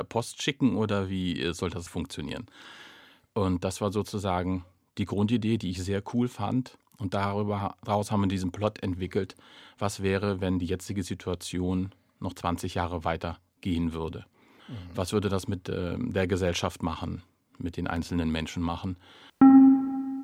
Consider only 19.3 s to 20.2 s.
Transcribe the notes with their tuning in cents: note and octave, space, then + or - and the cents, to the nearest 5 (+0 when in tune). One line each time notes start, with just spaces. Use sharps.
C4 +40